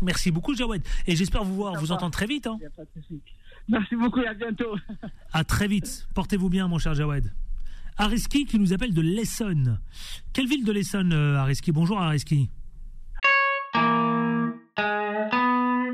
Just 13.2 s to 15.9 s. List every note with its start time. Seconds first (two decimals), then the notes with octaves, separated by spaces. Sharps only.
13.24 C#5
13.75 E3 A#3
14.78 G#3
15.33 B3